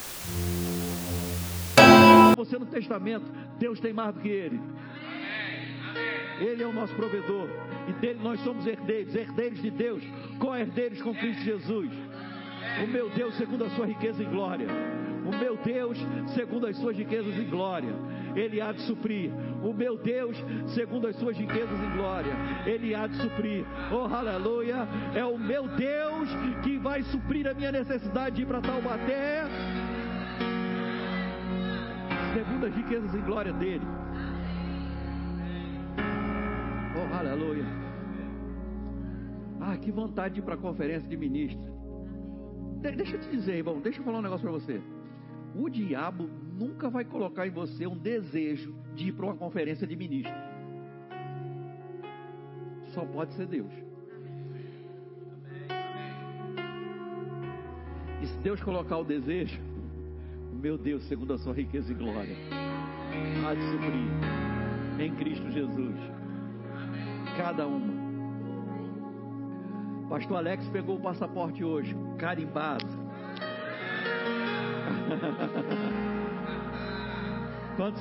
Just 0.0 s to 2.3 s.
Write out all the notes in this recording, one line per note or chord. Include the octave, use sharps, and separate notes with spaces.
F2
G#2 A3 C4 C#4 E4 F4 B4 G5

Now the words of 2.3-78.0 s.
você no testamento. Deus tem mais do que ele. Ele é o nosso provedor e dele nós somos herdeiros, herdeiros de Deus, co-herdeiros com Cristo Jesus. O meu Deus, segundo a sua riqueza em glória. O meu Deus, segundo as suas riquezas em glória, Ele há de suprir. O meu Deus, segundo as suas riquezas em glória, Ele há de suprir. Oh, aleluia! É o meu Deus que vai suprir a minha necessidade de ir para Taubaté, segundo as riquezas em glória dele. Oh, aleluia! Ah, que vontade de ir para a conferência de ministro. De deixa eu te dizer, irmão, deixa eu falar um negócio para você. O diabo nunca vai colocar em você um desejo de ir para uma conferência de ministro. Só pode ser Deus. E se Deus colocar o desejo, meu Deus, segundo a sua riqueza e glória, há de suprir em Cristo Jesus. Cada uma. Pastor Alex pegou o passaporte hoje, carimbado. Quantos